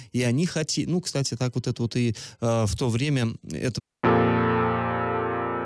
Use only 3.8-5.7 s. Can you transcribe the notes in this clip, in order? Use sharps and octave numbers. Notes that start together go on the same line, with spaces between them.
F2 A#2 G4 A4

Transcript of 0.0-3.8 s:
И они хотели, ну, кстати, так вот это вот и э, в то время это